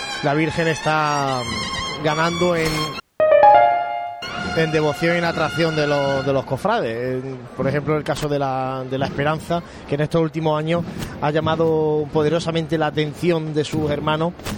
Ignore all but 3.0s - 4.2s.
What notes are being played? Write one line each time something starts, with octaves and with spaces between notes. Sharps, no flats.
D#5
D5
G#5
F5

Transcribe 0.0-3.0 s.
la Virgen está ganando en,